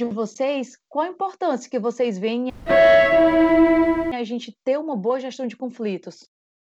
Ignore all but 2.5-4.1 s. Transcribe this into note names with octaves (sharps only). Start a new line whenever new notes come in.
C#5 E5
E4